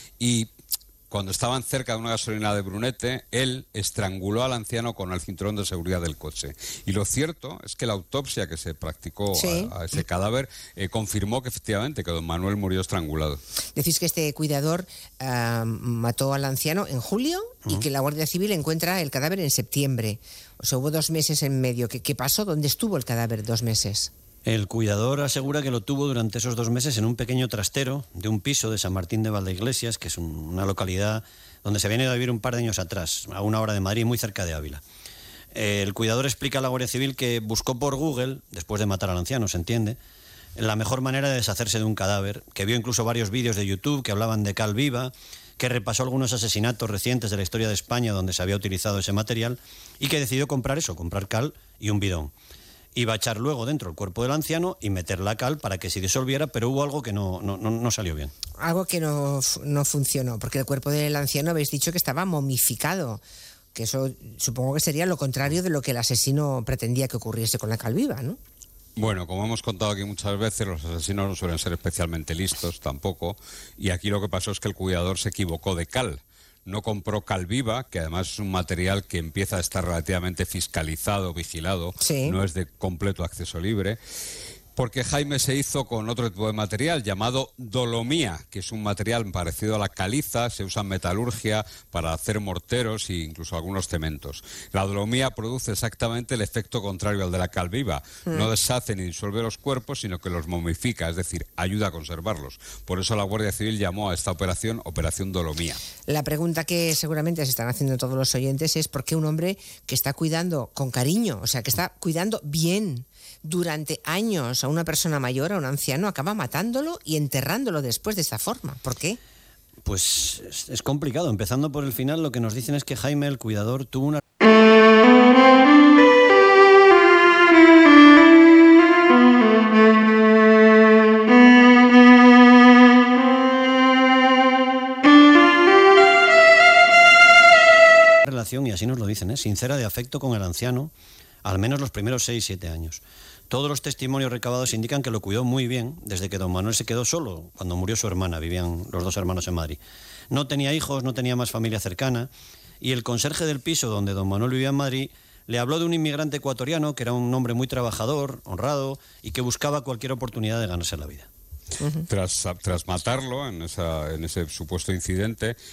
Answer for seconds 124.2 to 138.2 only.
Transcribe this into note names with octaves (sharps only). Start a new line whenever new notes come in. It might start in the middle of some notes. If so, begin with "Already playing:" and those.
A3
B3
C4
D4
B4
G4
F4
E4
D4
E4
F4
B3
A3
A3
A3
B3
B3
C4
D4
F4
G4
F5
E5
F5
F5
E5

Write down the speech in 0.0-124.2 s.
y cuando estaban cerca de una gasolina de Brunete, él estranguló al anciano con el cinturón de seguridad del coche. Y lo cierto es que la autopsia que se practicó a, ese cadáver eh, confirmó que efectivamente que don Manuel murió estrangulado. Decís que este cuidador ah, mató al anciano en julio y que la Guardia Civil encuentra el cadáver en septiembre. O sea, hubo dos meses en medio. ¿Qué, qué pasó? ¿Dónde estuvo el cadáver dos meses? El cuidador asegura que lo tuvo durante esos dos meses en un pequeño trastero de un piso de San Martín de Valdeiglesias, que es una localidad donde se viene a vivir un par de años atrás, a una hora de Madrid, muy cerca de Ávila. El cuidador explica a la Guardia Civil que buscó por Google, después de matar al anciano, se entiende, la mejor manera de deshacerse de un cadáver, que vio incluso varios vídeos de YouTube que hablaban de cal viva, que repasó algunos asesinatos recientes de la historia de España donde se había utilizado ese material y que decidió comprar eso, comprar cal y un bidón iba a echar luego dentro el cuerpo del anciano y meter la cal para que se disolviera, pero hubo algo que no, no, no salió bien. Algo que no, no funcionó, porque el cuerpo del anciano habéis dicho que estaba momificado que eso supongo que sería lo contrario de lo que el asesino pretendía que ocurriese con la cal viva, ¿no? Bueno, como hemos contado aquí muchas veces, los asesinos no suelen ser especialmente listos tampoco, y aquí lo que pasó es que el cuidador se equivocó de cal no compró Calviva, que además es un material que empieza a estar relativamente fiscalizado, vigilado, no es de completo acceso libre porque Jaime se hizo con otro tipo de material llamado dolomía, que es un material parecido a la caliza, se usa en metalurgia para hacer morteros e incluso algunos cementos. La dolomía produce exactamente el efecto contrario al de la cal viva. No mm. deshace ni disuelve los cuerpos, sino que los momifica, es decir, ayuda a conservarlos. Por eso la Guardia Civil llamó a esta operación Operación Dolomía. La pregunta que seguramente se están haciendo todos los oyentes es por qué un hombre que está cuidando con cariño, o sea, que está cuidando bien durante años a una persona mayor, a un anciano, acaba matándolo y enterrándolo después de esta forma. ¿Por qué? Pues es, complicado. Empezando por el final, lo que nos dicen es que Jaime, el cuidador, tuvo una